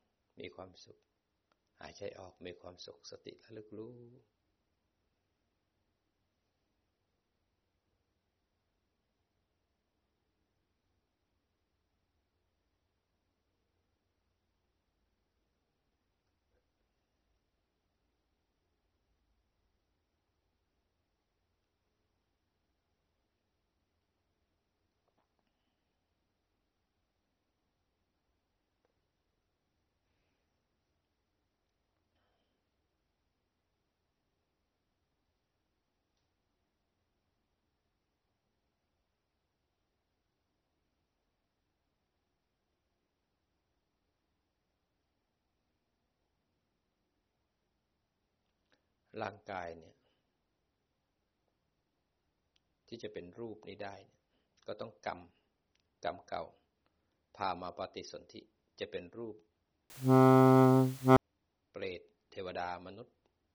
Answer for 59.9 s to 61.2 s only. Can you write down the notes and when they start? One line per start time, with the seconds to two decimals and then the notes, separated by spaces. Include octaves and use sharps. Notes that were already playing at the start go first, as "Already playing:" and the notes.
59.99 C3
61.01 C3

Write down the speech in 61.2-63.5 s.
เปรตเทวดามนุษย์